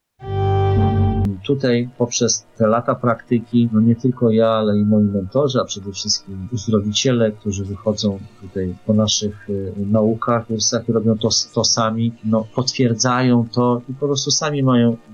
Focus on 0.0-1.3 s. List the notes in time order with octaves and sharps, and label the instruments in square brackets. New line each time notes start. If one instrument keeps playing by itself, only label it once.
[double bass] G1 [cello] G4
[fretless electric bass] F#1 A3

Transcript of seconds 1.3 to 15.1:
tutaj poprzez te lata praktyki, no nie tylko ja, ale i moi mentorzy, a przede wszystkim uzdrowiciele, którzy wychodzą tutaj po naszych y, naukach, kursach robią to, to sami, no potwierdzają to i po prostu sami mają